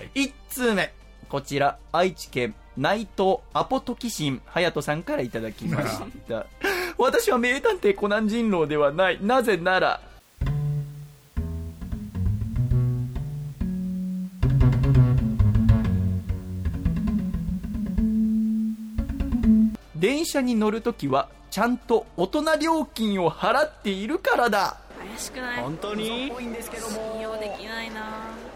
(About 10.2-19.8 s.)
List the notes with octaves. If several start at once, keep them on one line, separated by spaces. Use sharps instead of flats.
C#3
D3
E2
F#2
G#2
F#2
G#2
A2
B2
B2
D3
F#3
B2
C#3
B2
B2
C#3
B2
A2
G#2
A2
A2
F#2
F#2
E2
F#2
E3
G#3
G#3
F#3
E3
F#3
G#3
G#3
F#3
A3
C#4
C#4
C#4
B3
A3